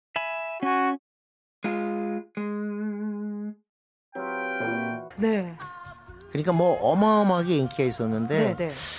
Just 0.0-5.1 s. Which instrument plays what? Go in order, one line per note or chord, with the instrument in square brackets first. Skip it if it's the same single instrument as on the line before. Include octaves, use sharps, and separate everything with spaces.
[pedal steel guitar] E5 G#5 B5
[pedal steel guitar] C#4 G#5 [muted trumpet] F#4
[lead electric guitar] G#3 F4
G#3
[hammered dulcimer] F#3 F4 [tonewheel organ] C4 G4 B4 [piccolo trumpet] G5
[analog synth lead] A#2 [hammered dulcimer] E3 F#4